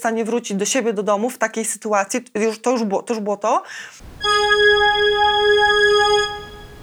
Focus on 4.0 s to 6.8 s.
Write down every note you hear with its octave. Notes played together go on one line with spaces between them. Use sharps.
G#4 G#6